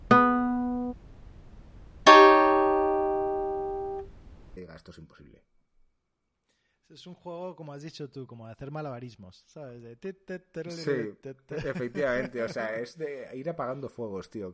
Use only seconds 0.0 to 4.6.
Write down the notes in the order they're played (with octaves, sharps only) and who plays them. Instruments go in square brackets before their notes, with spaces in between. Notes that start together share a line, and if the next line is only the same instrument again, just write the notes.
[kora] B3
[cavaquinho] D#4 G4 C#5 A5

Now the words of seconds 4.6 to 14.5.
diga esto es imposible. Es un juego, como has dicho tú, como de hacer malabarismos, ¿sabes? Sí, efectivamente, o sea, es de ir apagando fuegos, tío.